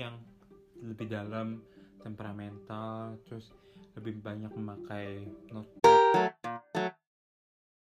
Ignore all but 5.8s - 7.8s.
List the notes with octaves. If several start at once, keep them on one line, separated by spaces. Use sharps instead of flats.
A#2 G4 A#4
F#3 A3
A#2
F#3 A3